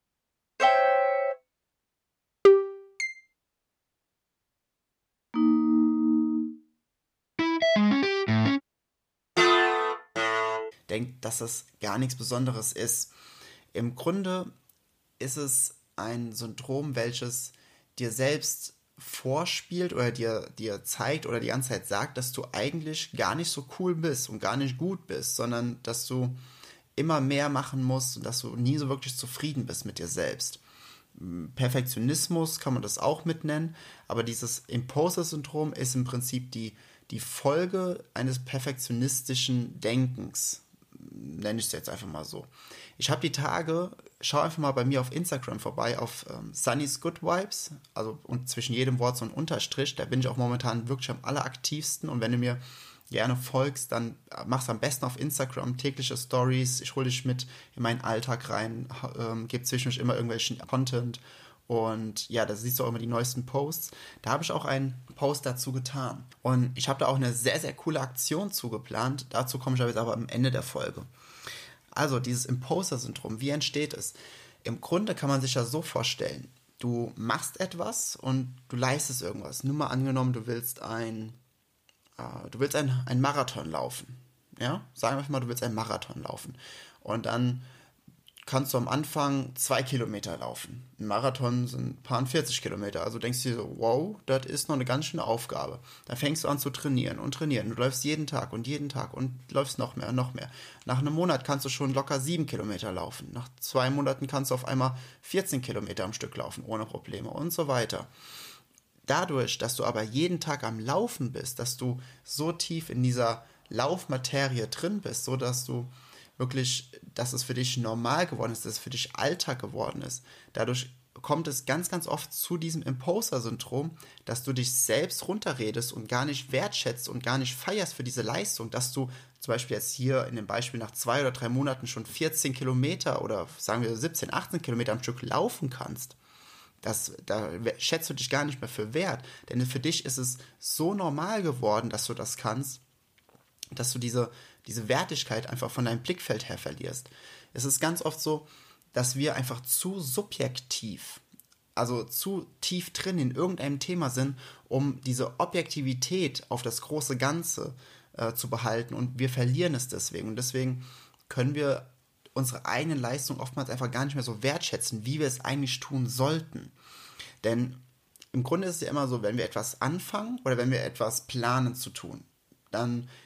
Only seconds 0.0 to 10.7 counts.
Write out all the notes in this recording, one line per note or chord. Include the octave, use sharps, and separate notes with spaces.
C5 C#5 E5 G5
G4
C7
A#3 D#4
E4
E5
G#3
C#4
G4
A2
C#4
A3 B3 F4
A2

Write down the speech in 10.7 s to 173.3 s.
denkt, dass das gar nichts Besonderes ist. Im Grunde ist es ein Syndrom, welches dir selbst vorspielt oder dir, dir zeigt oder die ganze Zeit sagt, dass du eigentlich gar nicht so cool bist und gar nicht gut bist, sondern dass du immer mehr machen musst und dass du nie so wirklich zufrieden bist mit dir selbst. Perfektionismus kann man das auch mitnennen, aber dieses Imposter-Syndrom ist im Prinzip die, die Folge eines perfektionistischen Denkens nenne ich es jetzt einfach mal so. Ich habe die Tage, schau einfach mal bei mir auf Instagram vorbei, auf ähm, Sunny's Good Vibes, also und zwischen jedem Wort so ein Unterstrich, da bin ich auch momentan wirklich am alleraktivsten und wenn du mir gerne folgst, dann mach's am besten auf Instagram, tägliche Stories, ich hole dich mit in meinen Alltag rein, ähm, gebe zwischendurch immer irgendwelchen Content und ja, da siehst du auch immer die neuesten Posts. Da habe ich auch einen Post dazu getan. Und ich habe da auch eine sehr, sehr coole Aktion zugeplant. Dazu komme ich aber jetzt aber am Ende der Folge. Also dieses Imposter-Syndrom, wie entsteht es? Im Grunde kann man sich ja so vorstellen, du machst etwas und du leistest irgendwas. Nur mal angenommen, du willst ein, äh, du willst ein, ein Marathon laufen. Ja, sagen wir mal, du willst einen Marathon laufen. Und dann kannst du am Anfang zwei Kilometer laufen. Ein Marathon sind ein paar 40 Kilometer. Also denkst du dir so, wow, das ist noch eine ganz schöne Aufgabe. Dann fängst du an zu trainieren und trainieren. Du läufst jeden Tag und jeden Tag und läufst noch mehr, noch mehr. Nach einem Monat kannst du schon locker sieben Kilometer laufen. Nach zwei Monaten kannst du auf einmal 14 Kilometer am Stück laufen, ohne Probleme und so weiter. Dadurch, dass du aber jeden Tag am Laufen bist, dass du so tief in dieser Laufmaterie drin bist, so dass du wirklich, dass es für dich normal geworden ist, dass es für dich Alltag geworden ist. Dadurch kommt es ganz, ganz oft zu diesem Imposter-Syndrom, dass du dich selbst runterredest und gar nicht wertschätzt und gar nicht feierst für diese Leistung, dass du zum Beispiel jetzt hier in dem Beispiel nach zwei oder drei Monaten schon 14 Kilometer oder sagen wir 17, 18 Kilometer am Stück laufen kannst. Das, da schätzt du dich gar nicht mehr für wert, denn für dich ist es so normal geworden, dass du das kannst, dass du diese, diese Wertigkeit einfach von deinem Blickfeld her verlierst. Es ist ganz oft so, dass wir einfach zu subjektiv, also zu tief drin in irgendeinem Thema sind, um diese Objektivität auf das große Ganze äh, zu behalten und wir verlieren es deswegen. Und deswegen können wir unsere eigene Leistung oftmals einfach gar nicht mehr so wertschätzen, wie wir es eigentlich tun sollten. Denn im Grunde ist es ja immer so, wenn wir etwas anfangen oder wenn wir etwas planen zu tun, dann